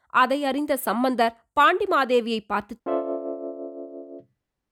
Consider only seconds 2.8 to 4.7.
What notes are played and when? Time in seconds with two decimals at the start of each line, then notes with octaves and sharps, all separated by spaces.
2.86 C#4 F4 A4 C5 D5 E5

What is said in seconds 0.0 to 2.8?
அதை அறிந்த சம்பந்தர் பாண்டிமாதேவியை பார்த்துச்